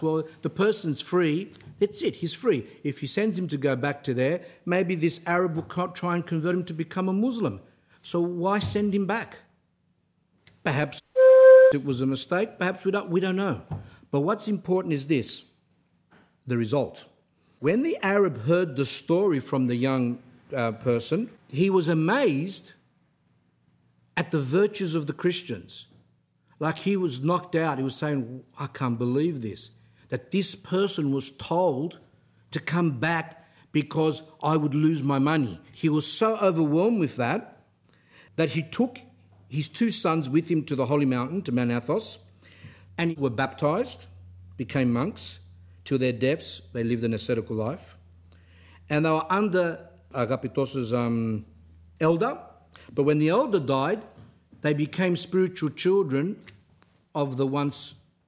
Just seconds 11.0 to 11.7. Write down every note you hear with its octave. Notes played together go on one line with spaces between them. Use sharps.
C5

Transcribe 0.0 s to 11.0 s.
Well, the person's free, that's it, he's free. If he sends him to go back to there, maybe this Arab will try and convert him to become a Muslim. So why send him back? Perhaps